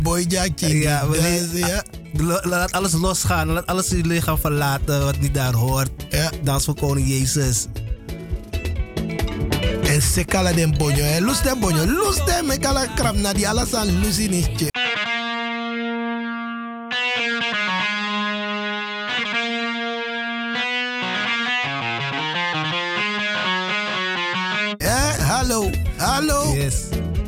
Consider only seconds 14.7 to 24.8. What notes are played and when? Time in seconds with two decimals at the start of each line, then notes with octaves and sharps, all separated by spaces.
14.76 B3
14.85 A#3
14.96 G#3
15.06 A#3
16.92 B3
17.17 A#3
17.41 A#3
17.54 G#3
17.67 F#3
17.79 G#3
19.09 B3
19.17 A#3
19.25 G#3
19.34 A#3
20.55 B3
21.02 F#3
21.14 G#3
21.27 A#3
21.45 B3
21.64 C#3
21.81 A#2
22.00 C#3
22.12 C#3
22.17 D#3
22.35 F3
22.54 D#3
22.64 D#3
22.72 F3
22.96 G#3
23.19 G#3
23.35 F3
23.44 F#3
23.68 G#3
23.87 F3
23.93 F#3
24.17 F3
24.35 F#3
24.52 G#3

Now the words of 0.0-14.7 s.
Boy Jackie. Ja, wanneer-. Lo- Laat alles losgaan. Laat alles in je lichaam verlaten wat niet daar hoort. Ja. Dans voor koning Jezus. En se kala den bonyo. Eh. Lus den bonyo. Lus den me kala krap na die alasan lusi nisje.